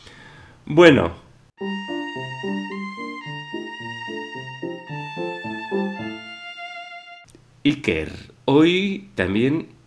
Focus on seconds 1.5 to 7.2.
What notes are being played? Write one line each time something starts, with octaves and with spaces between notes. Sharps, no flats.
G3 A#5
D4 F4
C3
G3 D4
G3 C6
A#3 D4
D3 A#5
A3 D#4 G4
A#2
A3 D4 F4 A4
C3
F3 C4 D#4 G4
D3 A5
F3 C4 F4 A4
A2
G3 C4 G4
A2 F5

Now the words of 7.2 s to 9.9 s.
Iker, Hoy también